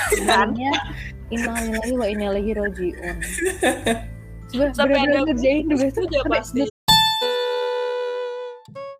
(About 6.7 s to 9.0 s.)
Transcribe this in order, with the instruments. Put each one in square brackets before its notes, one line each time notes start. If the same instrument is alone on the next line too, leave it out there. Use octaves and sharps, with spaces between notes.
[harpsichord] A5
[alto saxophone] B4
C#5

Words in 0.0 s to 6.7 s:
Sebenarnya innalillahi wa inna ilaihi rajiun. Sampai bener-bener ada- ngerjain tugas tuh pasti.